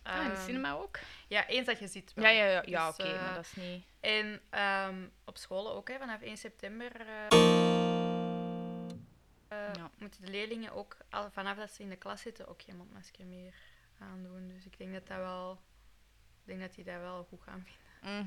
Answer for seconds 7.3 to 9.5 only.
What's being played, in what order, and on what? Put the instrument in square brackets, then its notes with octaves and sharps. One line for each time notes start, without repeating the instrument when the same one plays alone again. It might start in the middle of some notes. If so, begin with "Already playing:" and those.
[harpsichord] F3 A#3 D#4 C#6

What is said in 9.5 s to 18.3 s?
Ja. moeten de leerlingen ook, al, vanaf dat ze in de klas zitten, ook geen mondmasker meer aandoen. Dus ik denk dat dat wel, ik denk dat die dat wel goed gaan vinden.